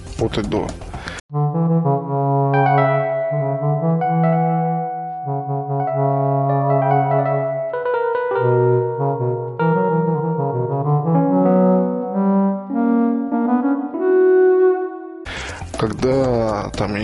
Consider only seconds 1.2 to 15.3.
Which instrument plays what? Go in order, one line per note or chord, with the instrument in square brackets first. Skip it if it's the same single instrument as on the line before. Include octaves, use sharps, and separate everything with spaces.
[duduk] D3
E3
E3
C#3
C#3
[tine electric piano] G5
F#5
E5
[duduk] D3
C#3
D3
E3
[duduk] E3 [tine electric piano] F#5
[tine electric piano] E5
F#5
[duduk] C#3
C#3
C#3
[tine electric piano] F#5
[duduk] C#3 [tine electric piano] E5
[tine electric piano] D5
E5
G5
F#5
E5
D5
E5
B4
B4
A#4
B4
G4
[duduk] B2 [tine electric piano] A#4
[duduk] C#3
B2
[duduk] E3 [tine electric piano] A#4
[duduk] F#3
E3
E3
D3
E3
C#3
B2
C#3
D3
E3
[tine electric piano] C#4
[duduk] F#3
[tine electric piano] B3
[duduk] G3
[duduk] A#3 [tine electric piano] C#4
[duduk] A#3 [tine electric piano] D4
[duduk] B3
C#4
[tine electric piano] E4 [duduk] F#4